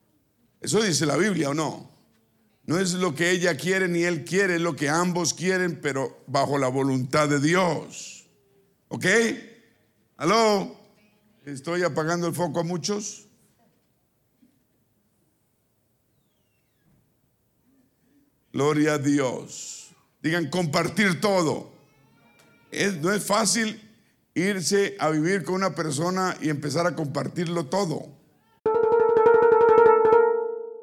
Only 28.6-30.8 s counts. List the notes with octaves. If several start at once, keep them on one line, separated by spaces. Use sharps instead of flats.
A4
A#4
A4
A#4
A4
A#4
A4
A#4
A4
A#4
A4
A#4
A4
A#4
A4
A4
A#4